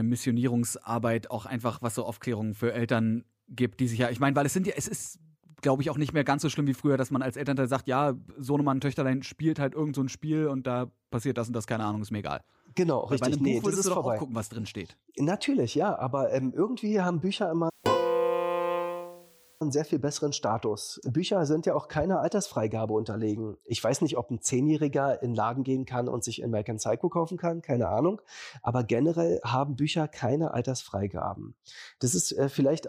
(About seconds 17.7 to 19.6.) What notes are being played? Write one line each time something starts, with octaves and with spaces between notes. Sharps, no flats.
F3 F4 B4 C5